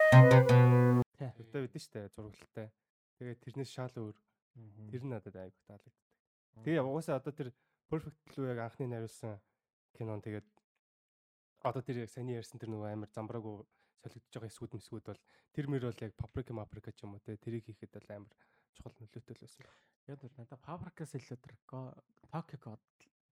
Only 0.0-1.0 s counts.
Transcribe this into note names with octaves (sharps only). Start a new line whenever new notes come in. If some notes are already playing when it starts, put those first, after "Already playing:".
Already playing: D#5
C3
B4
C3
B4
B2
B4